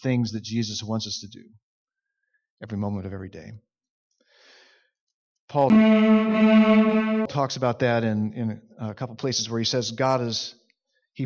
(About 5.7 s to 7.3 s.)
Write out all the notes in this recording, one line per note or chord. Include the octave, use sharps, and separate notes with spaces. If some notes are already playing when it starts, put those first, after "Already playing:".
Already playing: A3
A3
A3